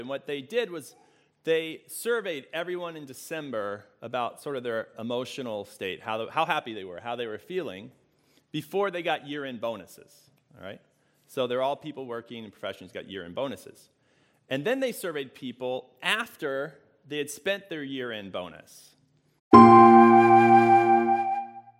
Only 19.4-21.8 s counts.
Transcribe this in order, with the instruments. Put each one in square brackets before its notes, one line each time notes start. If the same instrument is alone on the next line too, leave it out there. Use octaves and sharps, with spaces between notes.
[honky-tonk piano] A#2 C6 [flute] G5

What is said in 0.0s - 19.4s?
And what they did was they surveyed everyone in December about sort of their emotional state, how, how happy they were, how they were feeling, before they got year end bonuses. All right? So, they're all people working in professions got year end bonuses. And then they surveyed people after they had spent their year end bonus.